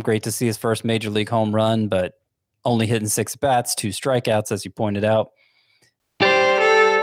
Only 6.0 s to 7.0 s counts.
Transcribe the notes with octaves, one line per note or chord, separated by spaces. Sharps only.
G4 C5 D5
A4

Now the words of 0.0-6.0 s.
Great to see his first major league home run, but only hitting six bats, two strikeouts, as you pointed out.